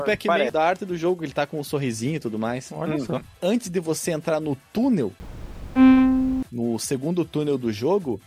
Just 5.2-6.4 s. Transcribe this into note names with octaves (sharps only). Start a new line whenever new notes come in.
C4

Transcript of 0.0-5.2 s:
Pac-Man, da arte do jogo, ele tá com um sorrisinho e tudo mais. Olha só. Antes de você entrar no túnel,